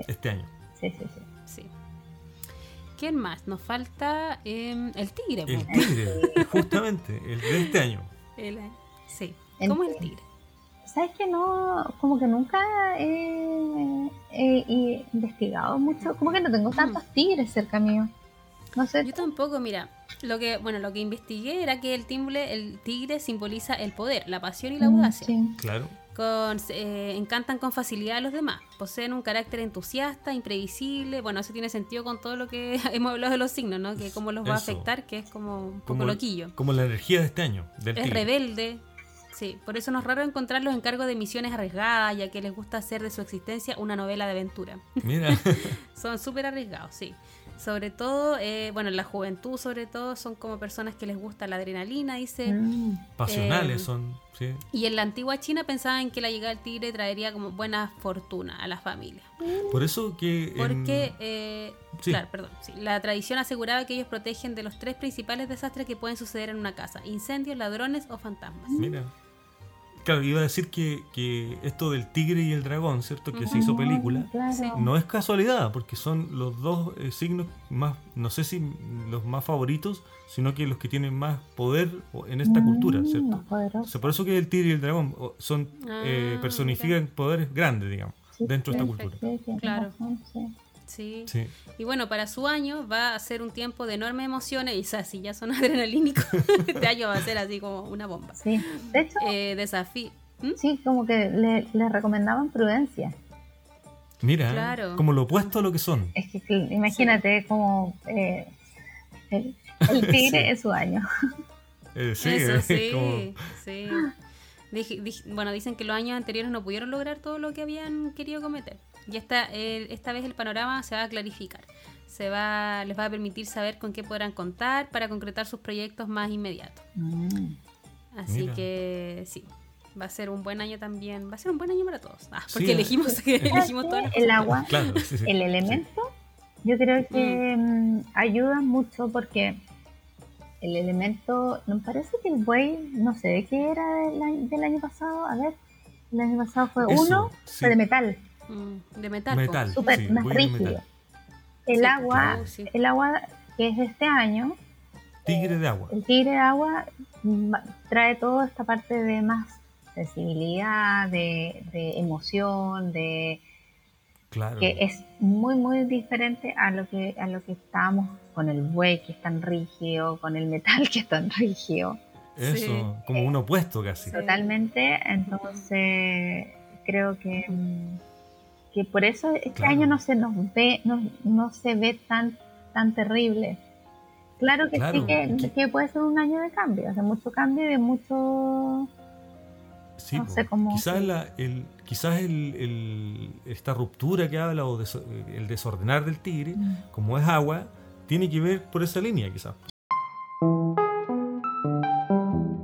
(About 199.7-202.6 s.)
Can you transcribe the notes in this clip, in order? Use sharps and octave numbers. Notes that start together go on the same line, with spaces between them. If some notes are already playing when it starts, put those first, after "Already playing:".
C6
E3
G#4
B3
E6
D3
G5
G3
E2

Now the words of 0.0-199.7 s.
este año. Sí, sí, sí. Sí. ¿Quién más? Nos falta em, el tigre. El tigre, justamente, el de este año. El- sí. El ¿Cómo es el tigre. ¿Sabes que no? Como que nunca he, he- he investigado mucho. Como que no tengo tantos tigres cerca mío. No sé. Yo tampoco, mira, lo que, bueno, lo que investigué era que el timbre, el tigre simboliza el poder, la pasión y la Mm, audacia. sí. Claro. Con, eh, encantan con facilidad a los demás. Poseen un carácter entusiasta, imprevisible. Bueno, eso tiene sentido con todo lo que hemos hablado de los signos, ¿no? Que cómo los va a afectar, que es como un poco Como, loquillo. como la energía de este año, del Es tigre. rebelde. Sí, por eso no es raro encontrarlos en cargo de misiones arriesgadas, ya que les gusta hacer de su existencia una novela de aventura. Mira, Son súper arriesgados, sí. Sobre todo, eh, bueno, en la juventud sobre todo, son como personas que les gusta la adrenalina, dice. Mm, pasionales Eh, son, sí. Y en la antigua China pensaban que la llegada del tigre traería como buena fortuna a la familia. Por eso que... en- Porque, eh, Sí. claro, perdón, sí, la tradición aseguraba que ellos protegen de los tres principales desastres que pueden suceder en una casa, incendios, ladrones o fantasmas. Mira. Claro, iba a decir que, que esto del tigre y el dragón, ¿cierto? Que se hizo película. Claro. Sí. No es casualidad, porque son los dos eh, signos más, no sé si los más favoritos, sino que los que tienen más poder en esta cultura, Mm, ¿cierto? poderoso. O sea, por eso que el tigre y el dragón son eh, Ah, personifican poderes grandes, digamos, Sí, dentro de esta perfecto. cultura. Sí, Claro. Sí. Sí. Sí. Y bueno, para su año va a ser un tiempo de enormes emociones, y o sea, si ya son adrenalínicos, este año va a ser así como una bomba. Sí. De hecho, Eh, desafío. ¿Mm? sí, como que le, le recomendaban prudencia. Mira, Claro. como lo opuesto a lo que son. Es que cl- imagínate como eh, el, el tigre Sí. es su año. Eh, sí, Eso es sí, como- sí. Dije- dije- bueno, dicen que los años anteriores no pudieron lograr todo lo que habían querido cometer. Y esta, el- esta vez el panorama se va a clarificar. Se va, les va a permitir saber con qué podrán contar para concretar sus proyectos más inmediatos. Mm. Así Mira. que sí, va a ser un buen año también. Va a ser un buen año para todos. Ah, Sí, porque eh. elegimos, elegimos todas las el cosas. agua, Claro, sí, sí. el elemento, yo creo que mm, ayuda mucho porque el elemento, me parece que el buey, no sé de qué era del año, del año pasado, a ver, El año pasado fue Eso, uno, sí. fue de metal, Mm, de metal. Metal. súper sí, más rígido. metal. El Sí, agua, claro, sí. el agua que es de este año, Tigre de agua. el tigre de agua trae toda esta parte de más sensibilidad, de, de emoción, de Claro. que es muy muy diferente a lo que a lo que estábamos con el buey que es tan rígido, con el metal que es tan rígido. Eso, Sí. como un opuesto casi. Totalmente, entonces creo que mm, que por eso este Claro. año no se nos ve no, no se ve tan tan terrible. Claro que Claro, sí que, puede ser un año de cambio, de mucho cambio y de mucho Sí, No sé cómo- quizás, la, el, quizás el, el- esta ruptura que habla o el desordenar del tigre, como es agua, tiene que ver por esa línea quizás,